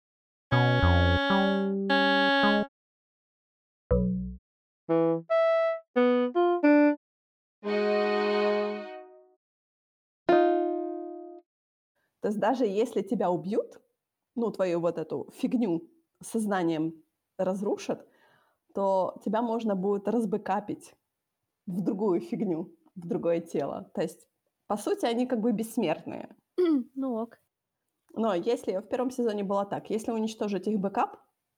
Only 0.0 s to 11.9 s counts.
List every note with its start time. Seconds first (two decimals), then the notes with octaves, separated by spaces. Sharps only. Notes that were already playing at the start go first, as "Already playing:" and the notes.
0.52 B2 C#4
0.83 F2
1.30 G3
1.90 C#4
2.43 G#3
3.91 B1
4.89 E3
5.31 E5
5.96 B3
6.35 F4
6.63 D4
7.65 G#3 D#4 F#4 D#5
10.29 D#4 F4